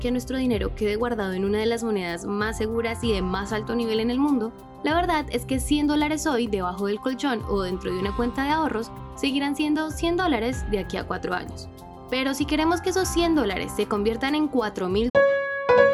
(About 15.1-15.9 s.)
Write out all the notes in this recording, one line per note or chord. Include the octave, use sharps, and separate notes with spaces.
C#5
B4
C#5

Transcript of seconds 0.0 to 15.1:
que nuestro dinero quede guardado en una de las monedas más seguras y de más alto nivel en el mundo, la verdad es que 100 dólares hoy debajo del colchón o dentro de una cuenta de ahorros seguirán siendo 100 dólares de aquí a 4 años. Pero si queremos que esos 100 dólares se conviertan en 4 mil